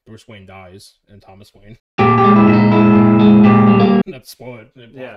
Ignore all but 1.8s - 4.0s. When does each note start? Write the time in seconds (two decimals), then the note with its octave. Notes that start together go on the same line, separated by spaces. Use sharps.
1.99 A#2 G4
2.18 G4
2.24 G#3
2.36 E4
2.48 A#2
2.54 D#4
2.72 G#3 E4
2.95 A#2
3.19 G#3
3.44 A#2 G4
3.68 G3
3.80 A#3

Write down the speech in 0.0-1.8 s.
Bruce Wayne dies, and Thomas Wayne.